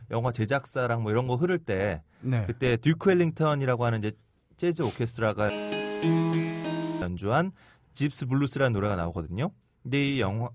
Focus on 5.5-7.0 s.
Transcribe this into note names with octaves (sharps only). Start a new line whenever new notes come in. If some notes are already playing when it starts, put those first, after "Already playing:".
Already playing: G#3 D#4
G#4
E3
E3
D#4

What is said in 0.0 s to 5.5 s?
영화 제작사랑 뭐 이런 거 흐를 때 네. 그때 듀크 웰링턴이라고 하는 이제 재즈 오케스트라가